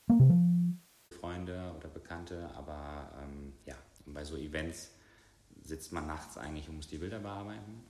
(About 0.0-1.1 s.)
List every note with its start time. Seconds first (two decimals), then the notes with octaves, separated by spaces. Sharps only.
0.10 A#3
0.19 C3
0.29 F3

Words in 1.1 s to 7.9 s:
Freunde oder Bekannte. Aber ähm, ja, und bei so Events sitzt man nachts eigentlich und muss die Bilder bearbeiten